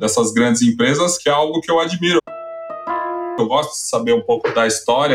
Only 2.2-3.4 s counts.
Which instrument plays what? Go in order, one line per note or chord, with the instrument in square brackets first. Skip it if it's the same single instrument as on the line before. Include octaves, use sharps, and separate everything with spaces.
[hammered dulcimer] E5
D#5
E4 F4